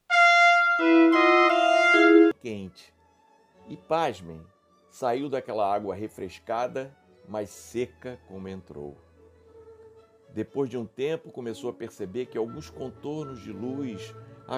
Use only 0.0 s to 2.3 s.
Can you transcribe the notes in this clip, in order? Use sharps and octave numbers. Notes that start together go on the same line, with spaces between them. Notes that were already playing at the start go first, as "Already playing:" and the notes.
F5
E4 B4 E5
F4 D#5 F#5 C6 E6
E5 F5
E4 F4 G#4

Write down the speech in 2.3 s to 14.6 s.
quente. E pasmem, saiu daquela água refrescada, mas seca como entrou. Depois de um tempo, começou a perceber que alguns contornos de luz a